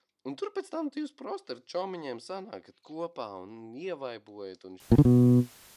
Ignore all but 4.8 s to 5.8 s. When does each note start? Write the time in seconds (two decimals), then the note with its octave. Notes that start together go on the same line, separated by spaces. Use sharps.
4.92 A#2
4.98 D3
5.05 B2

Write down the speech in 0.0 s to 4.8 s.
Un tur pēc tam tu jūs prosti ar čomiņiem sanākat kopā un ievaibojat un